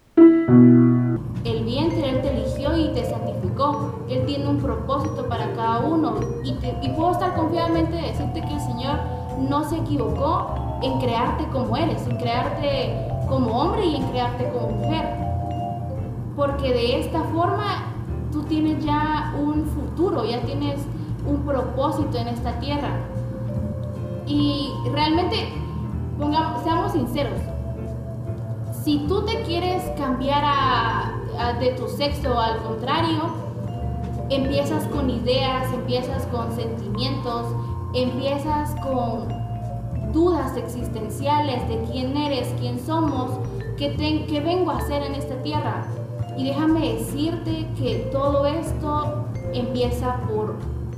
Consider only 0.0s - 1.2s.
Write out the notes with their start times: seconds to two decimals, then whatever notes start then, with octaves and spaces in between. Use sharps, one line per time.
0.17 E4
0.48 B2